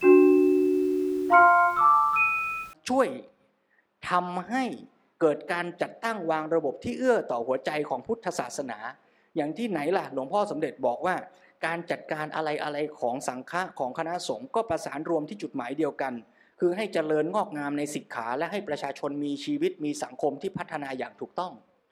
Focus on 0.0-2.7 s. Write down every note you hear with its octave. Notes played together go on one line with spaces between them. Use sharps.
D4 F#4 E7
F4 F5 A#5 C6 F6 C#7
A5 D6 E6
E6 D#7